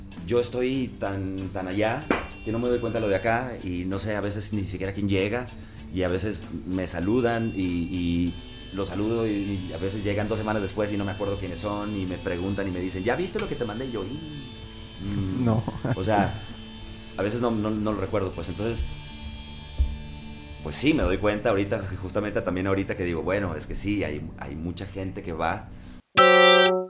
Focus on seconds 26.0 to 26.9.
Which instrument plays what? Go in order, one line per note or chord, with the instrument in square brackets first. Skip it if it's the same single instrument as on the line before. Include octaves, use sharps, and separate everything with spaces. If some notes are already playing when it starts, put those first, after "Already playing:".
[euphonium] F#3 [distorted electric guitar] G4 [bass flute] C5 [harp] E6